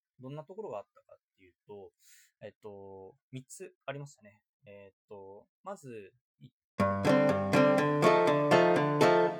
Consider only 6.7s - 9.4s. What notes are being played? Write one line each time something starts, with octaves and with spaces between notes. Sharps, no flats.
G2
D3 G3 C4
G2
D3 G3 C4
D3
F3 A3 D#4 A4
D3
F3 A3 D#4 A4
D3
F3 A3 D#4 A4